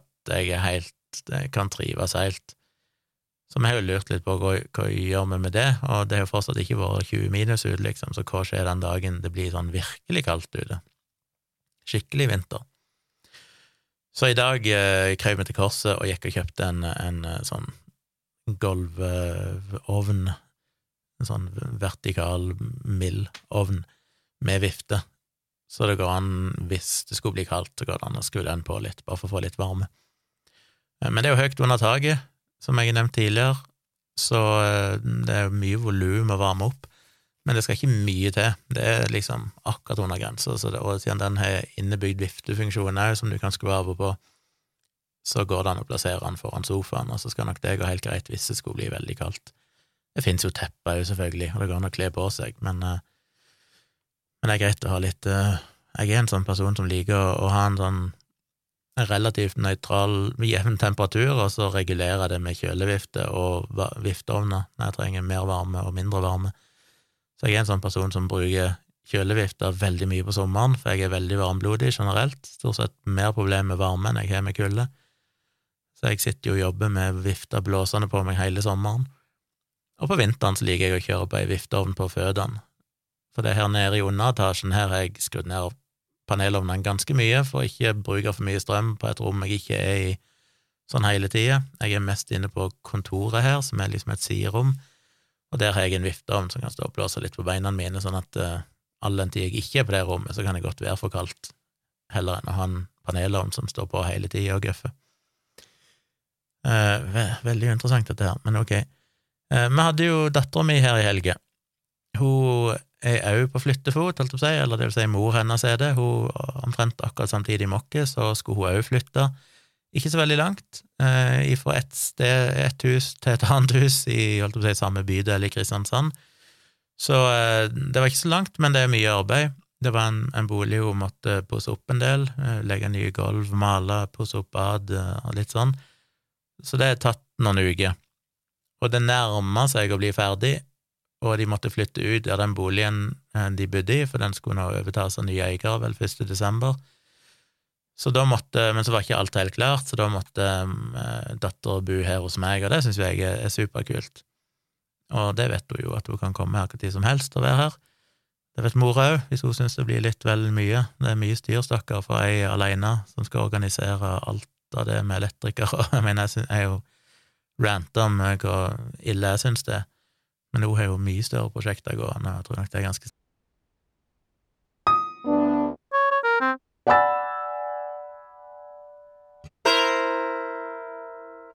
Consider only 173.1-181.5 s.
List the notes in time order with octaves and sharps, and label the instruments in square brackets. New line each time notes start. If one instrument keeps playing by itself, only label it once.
[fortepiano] D#6
[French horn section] D2 B3 D4
[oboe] C#5
C#5
A#4
C4
[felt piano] D5 F#5 G#5 B5 E6 A6
[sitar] E4 A#4 C5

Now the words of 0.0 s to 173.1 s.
at jeg helt kan trives helt. Så vi har jo lurt litt på hva, hva gjør vi med det, og det har jo fortsatt ikke vært 20 minus ute, liksom, så hva skjer den dagen det blir sånn virkelig kaldt ute? Skikkelig vinter. Så i dag eh, krøp vi til korset og gikk og kjøpte en, en eh, sånn gulvovn, en sånn vertikal, mild ovn med vifte. Så det går an, hvis det skulle bli kaldt, så går det an å skru den på litt, bare for å få litt varme. Eh, men det er jo høyt under taket, som jeg har nevnt tidligere, så eh, det er mye volum å varme opp men det skal ikke mye til. Det er liksom akkurat under grensa, og siden den har innebygd viftefunksjon òg, som du kan skru av og på, så går det an å plassere den foran sofaen, og så skal nok det gå helt greit hvis det skulle bli veldig kaldt. Det finnes jo tepper òg, selvfølgelig, og det går an å kle på seg, men, eh, men, det er greit å ha litt eh, Jeg er en sånn person som liker å, ha en sånn relativt nøytral, jevn temperatur, og så regulere det med kjølevifte og vifteovner når jeg trenger mer varme og mindre varme. Så jeg er en sånn person som bruker kjølevifter veldig mye på sommeren, for jeg er veldig varmblodig generelt, stort sett mer problem med varme enn jeg har med kulde. Så jeg sitter jo og jobber med vifter blåsende på meg hele sommeren. Og på vinteren så liker jeg å kjøre på ei vifteovn på føttene, for det her nede i underetasjen, her har jeg skrudd ned panelovnene ganske mye for å ikke bruke for mye strøm på et rom jeg ikke er i sånn hele tida. Jeg er mest inne på kontoret her, som er liksom et siderom og der har jeg en vifteovn som kan stå og blåse litt på beina mine, sånn at uh, all den tid jeg ikke er på det rommet, så kan det godt være for kaldt, heller enn å ha en panelovn som står på hele tida og gøffer. Uh, ve veldig interessant, dette her, men ok. Uh, vi hadde jo dattera mi her i helga. Hun er òg på flyttefot, holdt jeg på å si, eller det vil si mor hennes er det. Hun omtrent akkurat samtidig i Mokke, så skulle hun òg flytte. Ikke så veldig langt, eh, fra et sted, et hus til et annet hus i holdt på å si, samme bydel i Kristiansand. Så eh, det var ikke så langt, men det er mye arbeid. Det var en, en bolig hun måtte pusse opp en del, eh, legge nye gulv, male, pusse opp bad eh, og litt sånn. Så det har tatt noen uker. Og det nærmer seg å bli ferdig, og de måtte flytte ut av den boligen eh, de bodde i, for den skulle nå overtas av nye eiere vel 1. desember. Så da måtte, Men så var ikke alt helt klart, så da måtte datter dattera bo her hos meg, og det syns jeg er superkult. Og det vet hun jo, at hun kan komme her når som helst og være her. Det vet mora òg, hvis hun syns det blir litt vel mye. Det er mye styrstokker for ei aleine som skal organisere alt av det med elektrikere. Jeg mener, jeg er jo ranta om hvor ille jeg syns det er. Men hun har jo mye større prosjekter gående, og jeg tror nok det er ganske